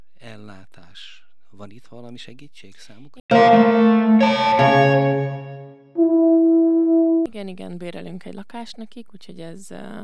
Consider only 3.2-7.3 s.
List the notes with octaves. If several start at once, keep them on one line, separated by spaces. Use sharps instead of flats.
A#3 C5 F5
A3
C#5 A5
C#3 C#5
E4